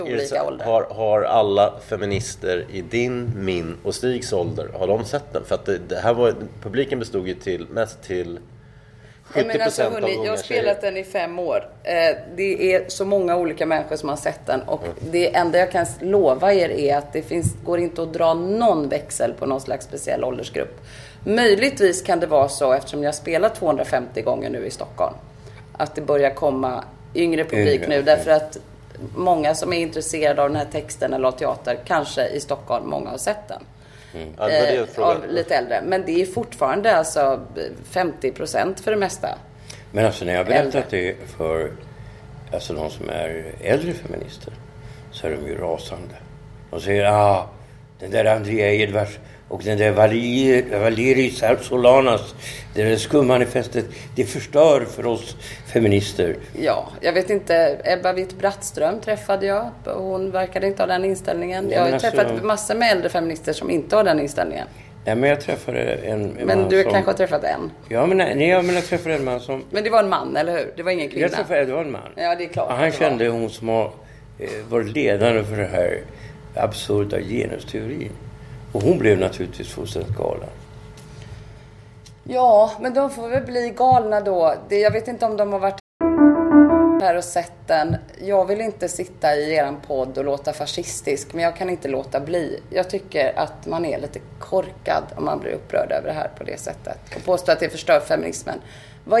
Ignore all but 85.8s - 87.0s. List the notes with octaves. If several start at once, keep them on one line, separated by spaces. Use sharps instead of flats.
E4
D4
E4
D4
E4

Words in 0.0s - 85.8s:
olika är ålder. Har, har alla feminister i din, min och Stigs ålder, har de sett den? För att det, det här var, publiken bestod ju till, mest till 70 men alltså, hörni, Jag har spelat den i fem år. Eh, det är så många olika människor som har sett den och mm. det enda jag kan lova er är att det finns, går inte att dra någon växel på någon slags speciell åldersgrupp. Möjligtvis kan det vara så, eftersom jag spelat 250 gånger nu i Stockholm, att det börjar komma yngre publik yngre. nu. Därför att många som är intresserade av den här texten eller av teater, kanske i Stockholm, många har sett den. Mm. Ja, eh, av lite äldre. Men det är fortfarande alltså 50 procent för det mesta. Men alltså när jag berättat det för alltså de som är äldre feminister så är de ju rasande. De säger ah, den där Andrea Edwards och den där Valeris Solanas, det där skummanifestet, det förstör för oss feminister. Ja, jag vet inte. Ebba Witt-Brattström träffade jag. Hon verkade inte ha den inställningen. jag har alltså... träffat massor med äldre feminister som inte har den inställningen. Ja, men jag träffade en, en Men du som... kanske har träffat en? Ja, men, nej, ja, men jag träffade en man som... Men det var en man, eller hur? Det var ingen kvinna? Jag träffade, det var en man. Ja, det är klart. Ja, han kände hon som har eh, varit ledande för det här absurda genusteorin. Och hon blev naturligtvis fullständigt galen. Ja, men de får väl bli galna då. Det, jag vet inte om de har varit